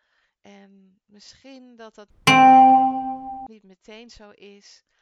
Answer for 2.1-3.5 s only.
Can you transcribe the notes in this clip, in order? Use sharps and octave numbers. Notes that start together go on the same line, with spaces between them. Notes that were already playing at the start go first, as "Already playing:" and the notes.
C4